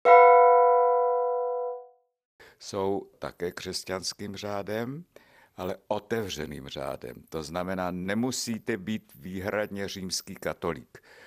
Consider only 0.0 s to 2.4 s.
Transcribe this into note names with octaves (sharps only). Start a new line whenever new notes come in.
B4 F5 F#5 B5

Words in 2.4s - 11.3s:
jsou také křesťanským řádem, ale otevřeným řádem. To znamená, nemusíte být výhradně římský katolík